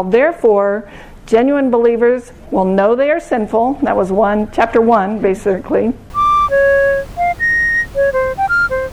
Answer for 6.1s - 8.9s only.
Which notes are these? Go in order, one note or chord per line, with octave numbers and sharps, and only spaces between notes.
D6
C#5
F5
A#6
C#5
C5
G5
F6
C5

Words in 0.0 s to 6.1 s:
Therefore, genuine believers will know they are sinful. That was one, chapter 1, basically